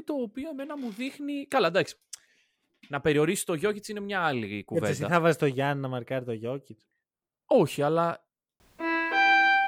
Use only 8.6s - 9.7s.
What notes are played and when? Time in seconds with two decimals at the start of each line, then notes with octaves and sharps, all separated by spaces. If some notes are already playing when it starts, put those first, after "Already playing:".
8.81 E4
9.13 G5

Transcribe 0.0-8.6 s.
το οποίο εμένα μου δείχνει... Καλά, εντάξει. Να περιορίσει το Jokic είναι μια άλλη Έτσι, κουβέντα. εσύ θα βάζεις το Γιάννη να μαρκάρει το Jokic. Όχι, αλλά